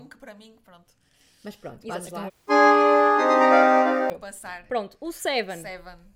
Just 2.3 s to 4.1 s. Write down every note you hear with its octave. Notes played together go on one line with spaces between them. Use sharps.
D4 G#4 G#5 C6
C4 D#4 G4 C6 D#6
C6 D#6
A#5 D6
D5 F5
C4 D#4 G4 D5 F5